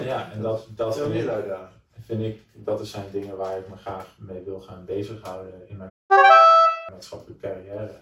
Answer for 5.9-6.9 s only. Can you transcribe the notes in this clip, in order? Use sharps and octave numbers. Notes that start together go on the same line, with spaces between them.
G4
C#5
G5
E5